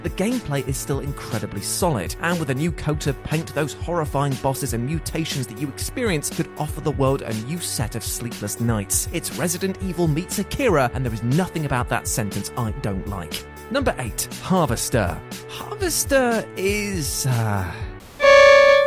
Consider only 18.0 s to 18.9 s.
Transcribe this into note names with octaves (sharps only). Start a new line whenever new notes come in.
C#5 D5